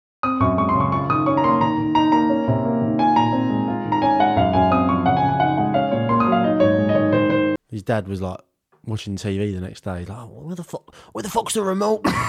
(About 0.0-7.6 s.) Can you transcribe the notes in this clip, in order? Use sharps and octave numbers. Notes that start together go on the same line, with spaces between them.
C4 D#6
F#2 C#6
G#3 C#6
C6
C#3
C#6
F4 C#6
D#3 D#6
C#4 C#6
A#5
A#3 C6
D#3 A#5
D#3
D#4 A#5
A#3 A#5
C#4
C3
A#3
D#3
F4 G#5
A#2 A#5
C4
G#3
F4
D#3
A#5
C#4 G#5
G#3 F#5
F#2 F5
F#2 G#5
C4 D#6
F3 C#6
C#3 F#5
G#5
C#3
G#5
D#4 F#5
G#3 F#5
C#4 F5
A#2 C#5
A#3 C6
D#6
F#3
F5
D#4 D#5
G#2 C#5
G#3
D#5
D#3 C#5
D#3 C5
D#3 C5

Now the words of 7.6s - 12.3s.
His dad was like watching TV the next day. He's like, oh, where the fuck? Where the fuck's the remote?